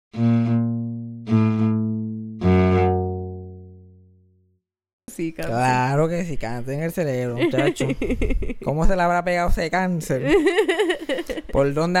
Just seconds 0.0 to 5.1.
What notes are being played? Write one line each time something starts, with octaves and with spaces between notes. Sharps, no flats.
A#2
A2
F#2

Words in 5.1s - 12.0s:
sí, cabrón. Claro que sí, cáncer en el cerebro, muchacho. ¿Cómo se le habrá pegado ese cáncer? ¿Por dónde